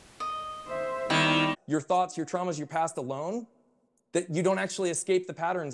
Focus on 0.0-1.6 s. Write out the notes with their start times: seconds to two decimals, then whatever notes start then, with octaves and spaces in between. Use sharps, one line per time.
0.20 D#5
0.67 C5 E5
1.10 D#3 G3 B3 E4